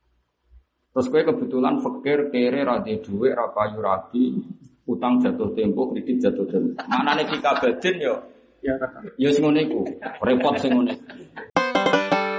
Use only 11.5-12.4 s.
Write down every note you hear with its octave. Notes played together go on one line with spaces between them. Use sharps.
B3 C5
G3 C5
C5
D4 B4
G3 A4